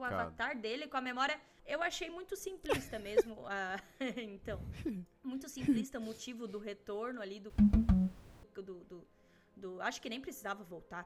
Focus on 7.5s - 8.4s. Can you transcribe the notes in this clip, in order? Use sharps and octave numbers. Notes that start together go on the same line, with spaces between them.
G#3
A3
F#3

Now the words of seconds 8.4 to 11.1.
do, do- do- Acho que nem precisava voltar.